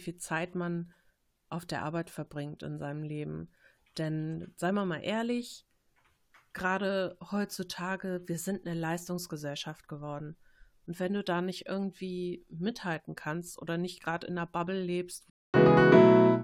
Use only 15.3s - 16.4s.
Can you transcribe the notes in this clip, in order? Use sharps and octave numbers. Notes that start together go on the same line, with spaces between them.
C#3 E3 G#3 B3 F#4
G#4
F#4
B2 F#3 A3 E4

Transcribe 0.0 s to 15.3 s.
viel Zeit man auf der Arbeit verbringt in seinem Leben. Denn, sei mal mal ehrlich, gerade heutzutage, wir sind eine Leistungsgesellschaft geworden. Und wenn du da nicht irgendwie mithalten kannst oder nicht gerade in einer Bubble lebst,